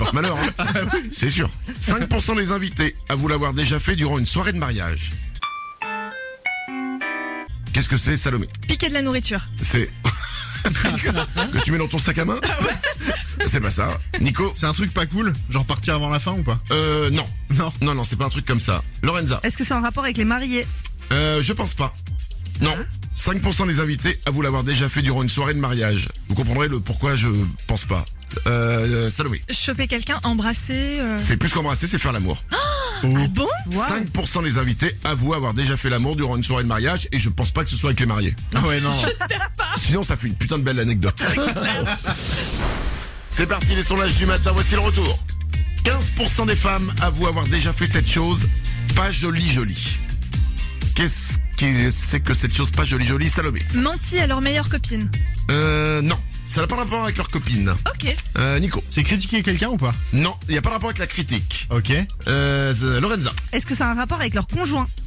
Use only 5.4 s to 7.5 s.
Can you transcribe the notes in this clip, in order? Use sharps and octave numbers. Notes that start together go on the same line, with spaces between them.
D6
G#3 A4 A5
C5
F#5
C4 F#4
B3 D#4 E4 G4 D5